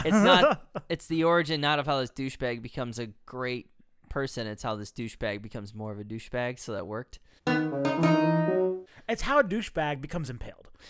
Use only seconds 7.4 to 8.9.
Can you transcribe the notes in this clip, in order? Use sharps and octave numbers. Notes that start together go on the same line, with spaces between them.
D#3 B3
C#3
D#4
E3
D#4
D#3
E3
F#3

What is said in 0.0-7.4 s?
it's not. It's the origin, not of how this douchebag becomes a great person. It's how this douchebag becomes more of a douchebag. So that worked.